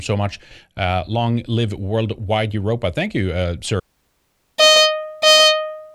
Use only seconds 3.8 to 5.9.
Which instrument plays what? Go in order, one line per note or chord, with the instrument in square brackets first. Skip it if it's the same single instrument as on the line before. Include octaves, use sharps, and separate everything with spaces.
[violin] D#5
D#5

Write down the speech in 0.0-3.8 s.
so much. Uh, long live worldwide Europa. Thank you, uh, sir.